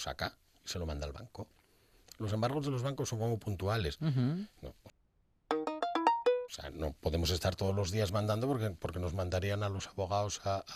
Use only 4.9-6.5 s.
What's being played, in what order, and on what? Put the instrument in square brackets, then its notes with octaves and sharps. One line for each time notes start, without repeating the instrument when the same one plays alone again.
[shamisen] D#3
D#4
F5
E4
A#5
B4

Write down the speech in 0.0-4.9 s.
saca y se lo manda al banco. Los embargos de los bancos son como puntuales. o